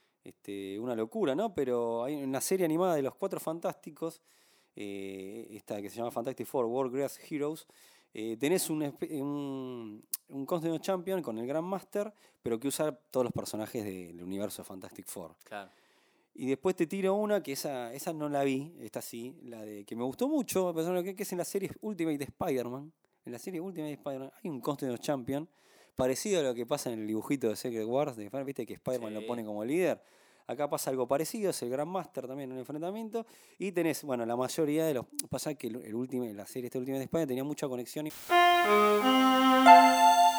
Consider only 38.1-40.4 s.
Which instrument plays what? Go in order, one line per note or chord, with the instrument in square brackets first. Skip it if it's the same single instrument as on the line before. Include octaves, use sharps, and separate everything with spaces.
[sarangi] F4
G#3
C4
[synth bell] F5 A5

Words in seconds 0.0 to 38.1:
este, una locura, ¿no? Pero hay una serie animada de los Cuatro Fantásticos, eh, esta que se llama Fantastic Four, World Greatest Heroes, eh, tenés un, un, un Constantine Champion con el Grandmaster, pero que usa todos los personajes del universo de Fantastic Four. Claro. Y después te tiro una que esa, esa no la vi, esta sí, la de que me gustó mucho, a pesar de que, que es en la serie Ultimate de Spider-Man. En la serie Ultimate de Spider-Man hay un Constantine Champion, parecido a lo que pasa en el dibujito de Secret Wars, de, viste que Spider-Man Sí. lo pone como líder. Acá pasa algo parecido, es el Grandmaster también en el enfrentamiento. Y tenés, bueno, la mayoría de los. Pasa que el, el último, la serie este Ultimate de Spider tenía mucha conexión y